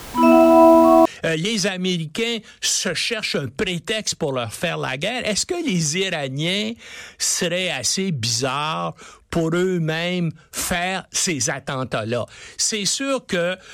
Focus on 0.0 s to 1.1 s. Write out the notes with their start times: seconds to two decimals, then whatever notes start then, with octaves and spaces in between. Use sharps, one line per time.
0.14 B3 B5
0.18 E4
0.23 E5
0.32 F#5
0.41 B5
0.84 C#6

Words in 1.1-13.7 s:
Euh, les Américains se cherchent un prétexte pour leur faire la guerre. Est-ce que les Iraniens seraient assez bizarres pour eux-mêmes faire ces attentats-là. C'est sûr que